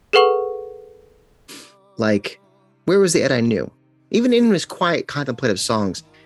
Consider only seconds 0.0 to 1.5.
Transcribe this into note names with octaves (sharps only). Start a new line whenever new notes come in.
G#4 A4 B4 F#5 C#6 F#7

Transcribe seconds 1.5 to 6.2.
Like, where was the Ed I knew? Even in his quiet, contemplative songs,